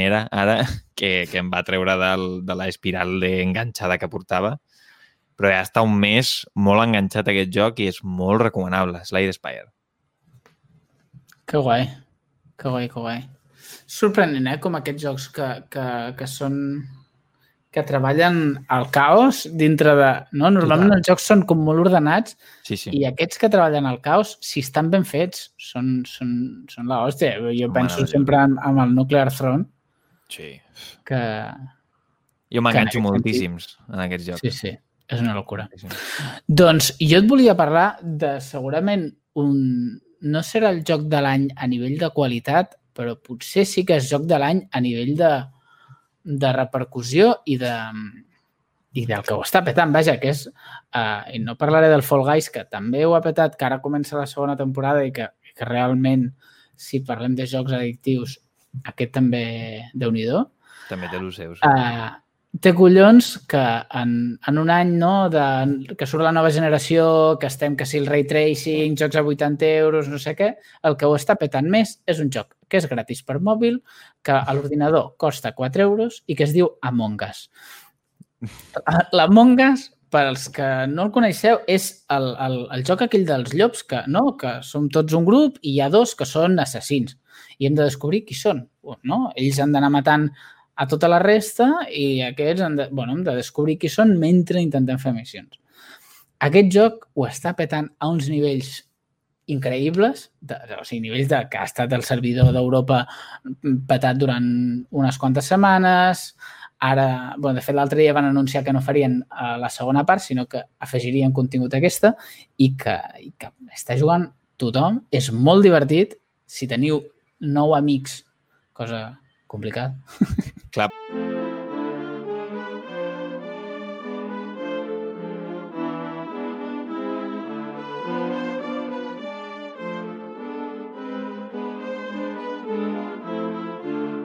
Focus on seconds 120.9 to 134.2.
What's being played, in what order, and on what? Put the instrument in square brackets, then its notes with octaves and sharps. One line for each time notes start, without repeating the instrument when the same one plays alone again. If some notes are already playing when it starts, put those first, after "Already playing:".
Already playing: [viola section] A4
F3 A3 C4
E4
D3 A3 D4 E4
F4
G#3 D4 G#4
B4
F3 B3 D4 C5
G#3 D4 D5
G#3 B3 D4
B4
F3 A3 D4 C5
A4
F3 G#3 D4
F4
E3 B3 D4 E4
E4
G#3 B3 D4
D4
G#3 C4 E4
D3 A3 D4
B4
F3 B3 D4
C5
F3 B3 D4 D5
B4
G#3 D4 D5
F3 A3 D4 C5
A4
G#3 B3 D4
G#3 C4 B4
G#3 B3 D4 B4
C5
G#3 B3 D4
B4
G#3 B3 D4 A4
F4
F3 A3 C4 E4
E4
D3 A3 D4 F4